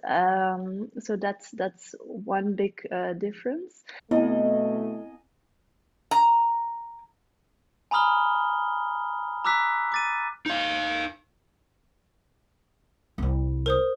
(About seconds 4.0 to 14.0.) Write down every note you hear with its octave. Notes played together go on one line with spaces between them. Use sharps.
B2 A3 B3 C4 E4 D#5 G#5
A#5
G#5 A#5 B5 D#6 F6 G7
A#5 D6 E6 F#6 B6
D6 A6 D#7
D#4 F5
C2 G3
A#4 C5 D#6